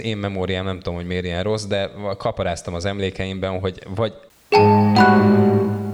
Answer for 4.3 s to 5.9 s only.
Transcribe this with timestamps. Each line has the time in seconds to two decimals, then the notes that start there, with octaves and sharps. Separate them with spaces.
4.52 G#2 G#4 G5 A5
4.96 A2 G3 F#4 F#5 B5 F#6